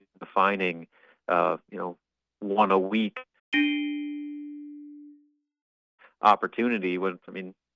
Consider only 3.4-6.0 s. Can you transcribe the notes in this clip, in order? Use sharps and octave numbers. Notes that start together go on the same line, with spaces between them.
D4 A#6 C7 D7 D#7 G7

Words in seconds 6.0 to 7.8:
opportunity when I mean